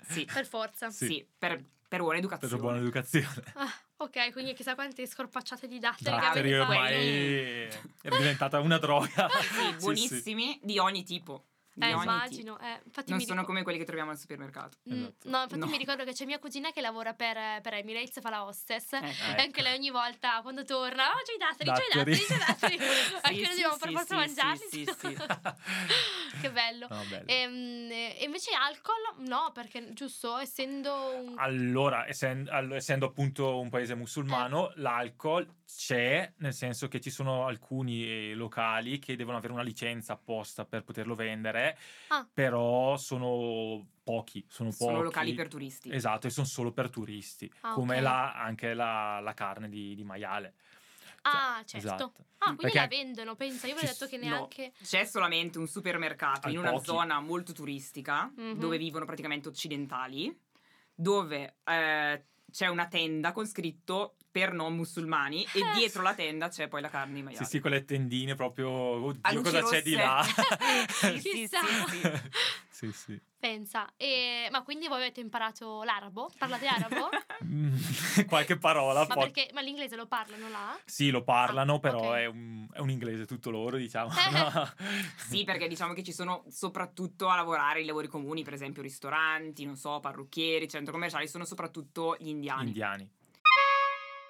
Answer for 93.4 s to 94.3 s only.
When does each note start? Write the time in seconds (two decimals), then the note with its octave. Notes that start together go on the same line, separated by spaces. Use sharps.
93.45 D#6
93.51 C6
93.57 C#5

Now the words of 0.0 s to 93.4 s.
Sì. Per forza. Sì. Sì, per, per buona educazione. Per buona educazione. Ah, ok, quindi chissà quante scorpacciate di datteri che Datteri ormai è diventata una droga. Sì, Sì, sì. buonissimi di ogni tipo. Eh, immagino. Eh. Non mi sono ricor- come quelli che troviamo al supermercato. Mm, Esatto. No, infatti No. mi ricordo che c'è mia cugina che lavora per, per Emirates, fa la hostess. Ecco. E anche lei ogni volta quando torna, oh, c'ho i datteri, c'ho i Datteri. c'ho i datteri. anche noi sì, dobbiamo per forza mangiarli. sì, sì, no- sì. che bello. No, bello. Ehm, E, invece alcol, no, perché giusto, essendo un... Allora, essen- all- essendo appunto un paese musulmano, Eh. l'alcol c'è, nel senso che ci sono alcuni eh, locali che devono avere una licenza apposta per poterlo vendere, Ah. però sono pochi, sono pochi. Sono locali per turisti. Esatto, e sono solo per turisti, Ah, come ok. la- anche la, la carne di, di maiale. Ah, certo. esatto. Ah, quindi Perché la vendono, pensa. Io avrei ci detto che s- no. neanche... C'è solamente un supermercato Ai in una pochi. zona molto turistica Mhm. dove vivono praticamente occidentali dove eh, c'è una tenda con scritto per non musulmani e dietro la tenda c'è poi la carne di maiale. Sì, sì, quelle tendine proprio. Oddio, cosa c'è di là? rosse. sì, sì, Chissà. sì, sì. sì, sì. Pensa. E- ma quindi voi avete imparato l'arabo? Parlate arabo? Mm, Qualche parola. ma, perché, ma l'inglese lo parlano là? Sì, lo parlano, Ah, però ok. è, un, è un inglese tutto loro, diciamo. Eh. Sì, perché diciamo che ci sono soprattutto a lavorare i lavori comuni, per esempio ristoranti, non so, parrucchieri, centro commerciali, sono soprattutto gli indiani. Indiani.